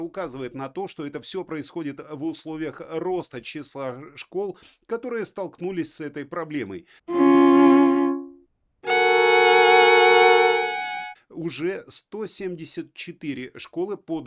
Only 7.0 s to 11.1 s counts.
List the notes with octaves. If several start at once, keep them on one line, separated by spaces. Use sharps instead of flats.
C#4 F4
F#4 A4 A#4 F#5 G#5